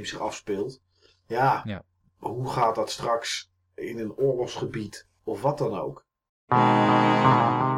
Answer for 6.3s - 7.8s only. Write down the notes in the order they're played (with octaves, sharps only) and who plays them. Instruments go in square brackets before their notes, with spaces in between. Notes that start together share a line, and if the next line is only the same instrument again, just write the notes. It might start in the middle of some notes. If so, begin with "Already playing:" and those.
[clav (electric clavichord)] B2 [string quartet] D#3 G#3 C4 D#4
[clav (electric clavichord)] B2
C3
B2
A#2
B2
C3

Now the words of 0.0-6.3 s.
zich afspeelt. Ja, ja, hoe gaat dat straks in een oorlogsgebied of wat dan ook?